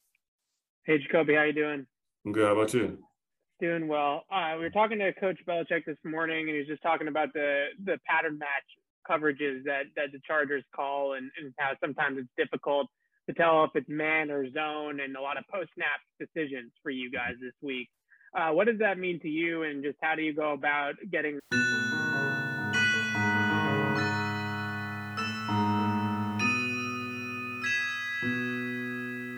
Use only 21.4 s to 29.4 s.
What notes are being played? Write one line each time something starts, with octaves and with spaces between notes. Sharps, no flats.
B2 F#6 A6 E7
A2
D#3
C#3
C#3
G#2
A2 C#6 F#6 B6 D#7 F#7
A2
G#2
A2
D#3
C#3
A2
G#2 C#6 E6 A6
A2 E6 A6 E7
G#2
A2
B2 D#6 A6 D#7
E6 G#6 B6 E7
B2